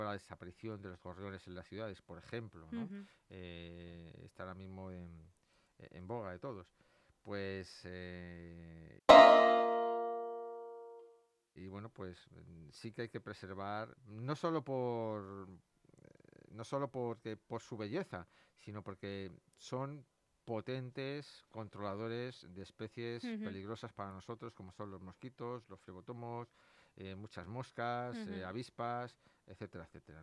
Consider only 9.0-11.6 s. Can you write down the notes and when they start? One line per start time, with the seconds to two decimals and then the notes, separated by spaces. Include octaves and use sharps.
9.09 A#3 F4 D#5 E5